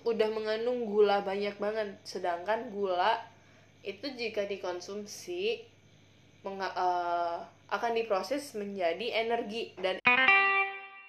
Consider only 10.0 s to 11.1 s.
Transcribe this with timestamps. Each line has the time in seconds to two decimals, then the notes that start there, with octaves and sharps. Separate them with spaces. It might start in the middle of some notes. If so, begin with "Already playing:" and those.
10.07 B3
10.17 C4
10.28 G4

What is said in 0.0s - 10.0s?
udah mengandung gula banyak banget. Sedangkan gula itu jika dikonsumsi meng, uh, akan diproses menjadi energi. Dan